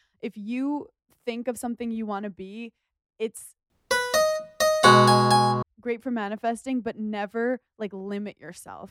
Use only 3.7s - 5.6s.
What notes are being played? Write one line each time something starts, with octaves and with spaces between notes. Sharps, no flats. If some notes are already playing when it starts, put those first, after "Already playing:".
B4
D#5
D#5
B2 G#3 F#5
G#5
G#5